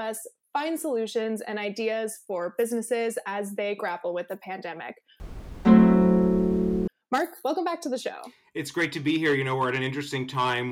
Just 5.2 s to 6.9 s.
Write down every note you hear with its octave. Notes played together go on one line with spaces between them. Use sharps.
F#3 A3 C4 E4 C5